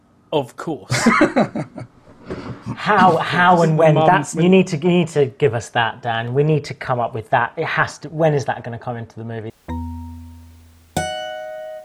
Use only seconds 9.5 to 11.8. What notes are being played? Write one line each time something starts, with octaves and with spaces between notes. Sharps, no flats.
E2 B3 A#5
D#5 F#5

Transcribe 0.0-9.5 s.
of course. How how and when Mum- that's you need to you need to give us that, Dan. We need to come up with that. It has to. When is that going to come into the movie?